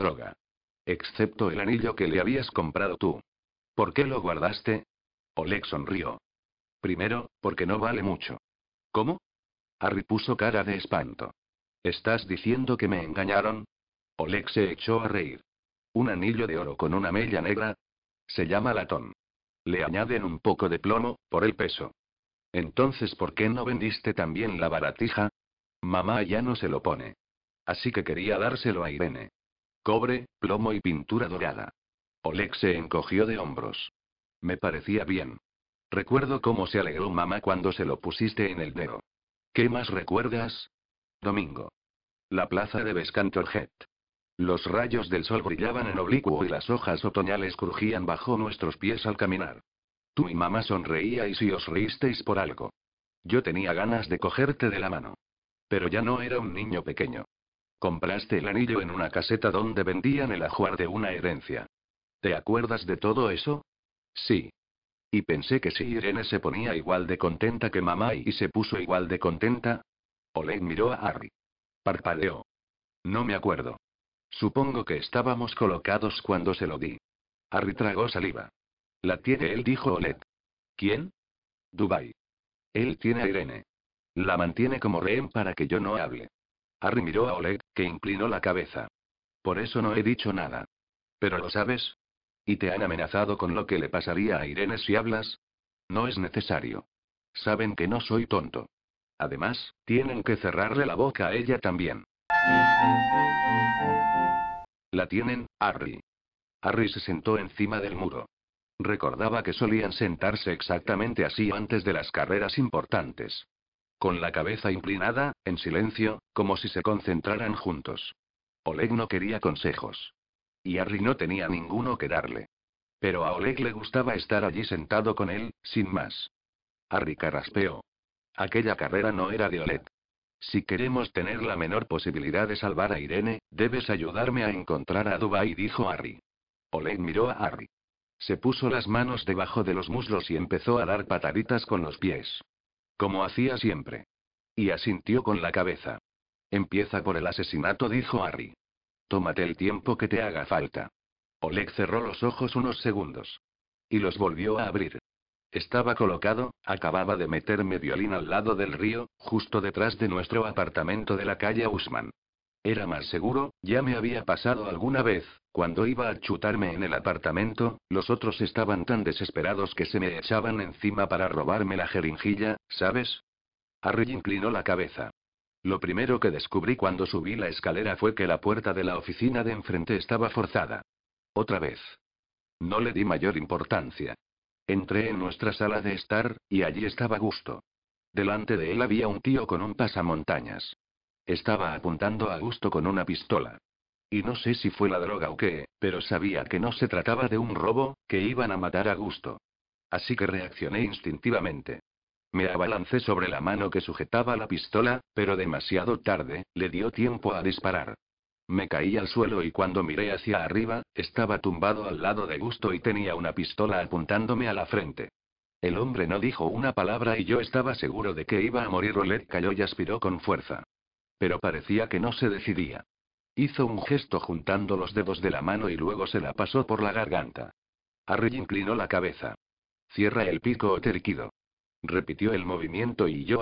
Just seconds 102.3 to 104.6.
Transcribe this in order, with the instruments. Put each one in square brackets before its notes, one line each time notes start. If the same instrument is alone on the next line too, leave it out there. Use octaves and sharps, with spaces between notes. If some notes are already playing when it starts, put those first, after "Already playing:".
Already playing: [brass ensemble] F5 A5
C2 A#2 F3 C4
A#2 A3 C4 G5 A#5
D2 D3 A3 C4 G5 A#5
A#2 A3 C4
G2 D3 A3 C4 F5 A5
C2 C3 F3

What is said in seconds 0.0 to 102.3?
droga. Excepto el anillo que le habías comprado tú. ¿Por qué lo guardaste? Oleg sonrió. Primero, porque no vale mucho. ¿Cómo? Harry puso cara de espanto. ¿Estás diciendo que me engañaron? Oleg se echó a reír. ¿Un anillo de oro con una mella negra? Se llama latón. Le añaden un poco de plomo, por el peso. Entonces, ¿por qué no vendiste también la baratija? Mamá ya no se lo pone. Así que quería dárselo a Irene. Cobre, plomo y pintura dorada. Oleg se encogió de hombros. Me parecía bien. Recuerdo cómo se alegró mamá cuando se lo pusiste en el dedo. ¿Qué más recuerdas? Domingo. La plaza de Bescantorjet. Los rayos del sol brillaban en oblicuo y las hojas otoñales crujían bajo nuestros pies al caminar. Tú y mamá sonreíais y os reísteis por algo. Yo tenía ganas de cogerte de la mano. Pero ya no era un niño pequeño. Compraste el anillo en una caseta donde vendían el ajuar de una herencia. ¿Te acuerdas de todo eso? Sí. Y pensé que si Irene se ponía igual de contenta que mamá y se puso igual de contenta, Oleg miró a Harry. Parpadeó. No me acuerdo. Supongo que estábamos colocados cuando se lo di. Harry tragó saliva. La tiene él, dijo Olet. ¿Quién? Dubai. Él tiene a Irene. La mantiene como rehén para que yo no hable. Harry miró a Oleg, que inclinó la cabeza. Por eso no he dicho nada. ¿Pero lo sabes? ¿Y te han amenazado con lo que le pasaría a Irene si hablas? No es necesario. Saben que no soy tonto. Además, tienen que cerrarle la boca a ella también.